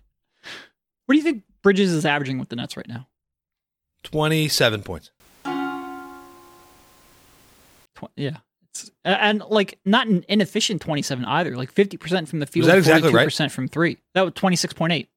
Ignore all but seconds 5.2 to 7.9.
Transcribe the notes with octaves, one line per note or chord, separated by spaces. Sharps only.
C#4 F4 F#5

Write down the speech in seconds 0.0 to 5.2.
What do you think Bridges is averaging with the Nets right now? 27 points.